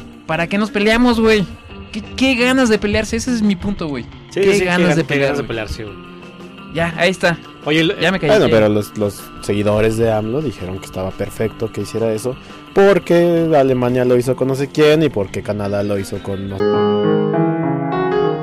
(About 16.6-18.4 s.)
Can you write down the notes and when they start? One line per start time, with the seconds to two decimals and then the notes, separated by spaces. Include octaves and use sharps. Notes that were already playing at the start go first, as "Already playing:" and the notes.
Already playing: G#2 G#4
16.74 G#3
17.03 D#3
17.33 E3
17.63 C#3
17.92 F#3 F#4
18.12 G#4
18.22 D#3